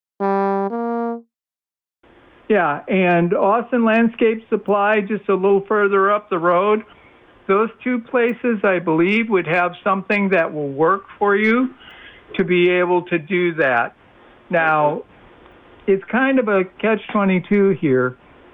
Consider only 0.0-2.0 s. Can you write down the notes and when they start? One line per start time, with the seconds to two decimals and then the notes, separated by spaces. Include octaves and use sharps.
0.20 G3
0.70 A#3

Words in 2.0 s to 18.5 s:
Yeah, and Austin Landscape Supply just a little further up the road. Those two places, I believe, would have something that will work for you to be able to do that. Now, it's kind of a catch 22 here.